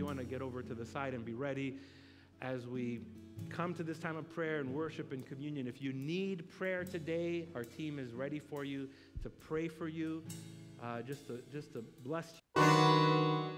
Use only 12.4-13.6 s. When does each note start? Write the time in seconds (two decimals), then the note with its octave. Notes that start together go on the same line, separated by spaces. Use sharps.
12.56 D#3 F#3 D4 F#4 B4 C6 C#6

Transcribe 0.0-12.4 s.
want to get over to the side and be ready as we come to this time of prayer and worship and communion, if you need prayer today, our team is ready for you to pray for you, uh, just, to, just to bless